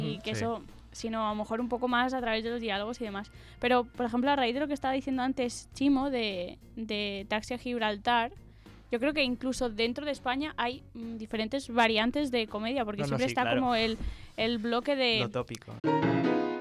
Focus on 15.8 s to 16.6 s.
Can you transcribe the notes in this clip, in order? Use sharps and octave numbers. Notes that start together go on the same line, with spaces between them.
D#3 C#4 A#4 A#5
B1 C#3 E3 F3
B3 D#4 F4 G#4 B4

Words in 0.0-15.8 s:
y que sí. eso sino a lo mejor un poco más a través de los diálogos y demás. Pero, por ejemplo, a raíz de lo que estaba diciendo antes Chimo de, de Taxi a Gibraltar, yo creo que incluso dentro de España hay mm, diferentes variantes de comedia, porque No, no, siempre sí, está claro. como el, el bloque de lo tópico.